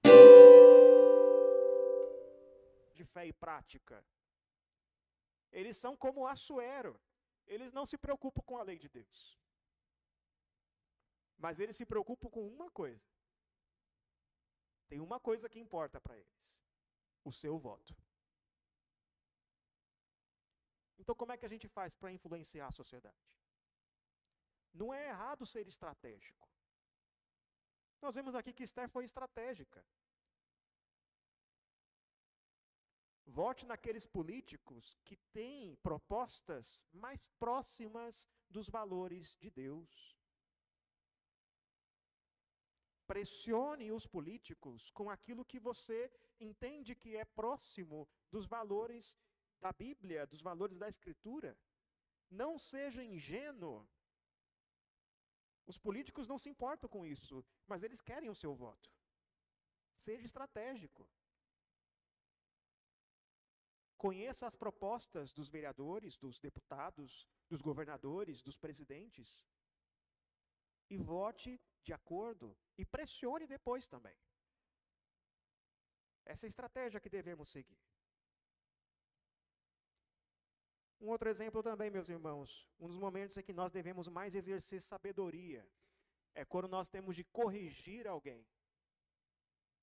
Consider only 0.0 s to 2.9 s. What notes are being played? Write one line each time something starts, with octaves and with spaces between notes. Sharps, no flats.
D4 G4 B4 C5